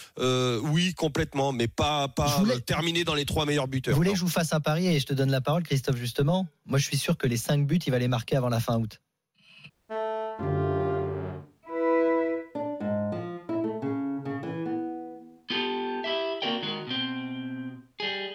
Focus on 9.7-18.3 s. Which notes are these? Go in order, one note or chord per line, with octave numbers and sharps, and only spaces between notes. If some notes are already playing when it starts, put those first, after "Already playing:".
A3
F#2 D3 A3 F4 G4
E4 B4
D4
G#2
F3
E4
A3
C#3
C#3
E3
B3
B3 F4 G4 A4
E4 G4 E5
A#3 C4 F#4 A#4 D5 G5
D#3 G#3 F#4 A#4
B2 C4
G3 G#4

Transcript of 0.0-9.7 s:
euh, oui, complètement, mais pas pas voulais- euh, terminé dans les trois meilleurs Vous buteurs. voulez non. que je vous fasse un pari et je te donne la parole, Christophe, justement Moi, je suis sûr que les 5 buts, il va les marquer avant la fin août.